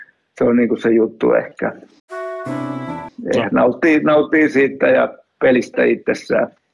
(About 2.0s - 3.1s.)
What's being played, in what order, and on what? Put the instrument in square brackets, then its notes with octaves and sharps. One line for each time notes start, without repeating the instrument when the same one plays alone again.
[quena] F#4 [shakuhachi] E5
[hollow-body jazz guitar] C3 B3 C#4 [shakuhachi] D4 [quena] E4
[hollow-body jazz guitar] E2 D4 [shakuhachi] A5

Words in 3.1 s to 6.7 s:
No. Nauttii, nauttii siitä ja pelistä itsessään.